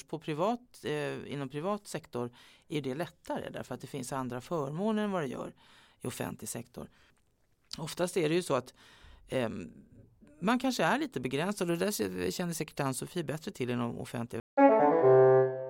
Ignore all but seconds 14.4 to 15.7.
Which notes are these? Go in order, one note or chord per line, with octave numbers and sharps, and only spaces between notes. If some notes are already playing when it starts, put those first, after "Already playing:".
C#4
A3
D3
E3
C3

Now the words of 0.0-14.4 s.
på privat, eh, inom privat sektor är det lättare därför att det finns andra förmåner än vad det gör i offentlig sektor. Oftast är det ju så att eh, man kanske är lite begränsad och det där känner säkert Ann-Sofie bättre till inom offentlig